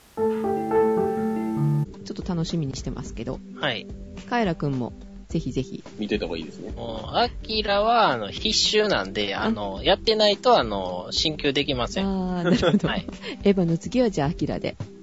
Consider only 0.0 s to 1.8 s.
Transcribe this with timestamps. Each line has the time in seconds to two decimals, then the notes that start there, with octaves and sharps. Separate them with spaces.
0.17 A3 A4
0.37 A3
0.44 G4
0.57 E4
0.71 A4
0.77 A3
0.97 F#3 G4
1.17 A3
1.36 E4
1.57 D3